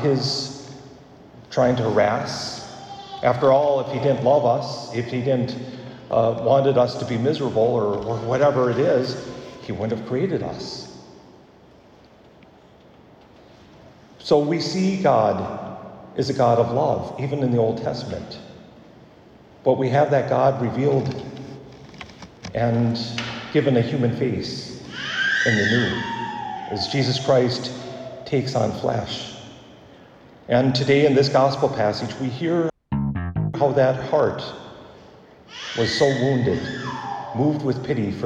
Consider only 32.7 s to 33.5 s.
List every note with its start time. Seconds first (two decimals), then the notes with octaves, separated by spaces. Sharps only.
32.92 C#2
33.15 F2
33.36 G#1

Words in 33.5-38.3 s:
how that heart was so wounded, moved with pity for